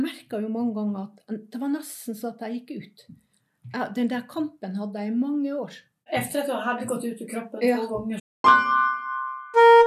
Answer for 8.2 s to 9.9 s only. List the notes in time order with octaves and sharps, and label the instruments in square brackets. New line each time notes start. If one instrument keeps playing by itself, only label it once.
[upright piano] C6 D6 F#6
[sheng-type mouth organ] A#4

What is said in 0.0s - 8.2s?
merka jo mange ganger at det var nesten så at jeg gikk ut. Den der kampen hadde jeg i mange år. Efter at du hadde gått ut i kroppen Ja. to ganger,